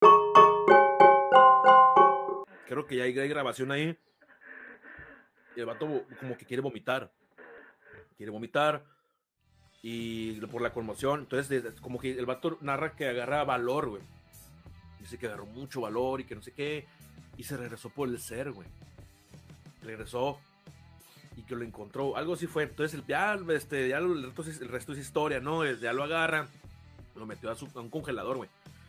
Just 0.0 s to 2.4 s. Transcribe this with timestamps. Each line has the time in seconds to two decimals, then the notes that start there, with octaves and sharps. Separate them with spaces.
0.02 G#4 D#5 A#5 C#6
0.35 G#4 D#5 A#5 C#6
0.68 G4 C#5 G#5
1.00 G4 C#5 G#5
1.32 C5 G5 C6
1.64 C5 G5 C6
1.96 G4 C#5 G#5 C#6
2.28 G4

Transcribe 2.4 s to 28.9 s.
Creo que ya hay, grabación ahí. Y el vato como que quiere vomitar. Quiere vomitar. Y por la conmoción. Entonces, como que el vato narra que agarra valor, güey. Dice que agarró mucho valor y que no sé qué. Y se regresó por el ser, güey. Regresó y que lo encontró. Algo así fue. Entonces, ya, este, ya el, resto, es historia, ¿no? Ya lo agarra, lo metió a, su, a un congelador, güey.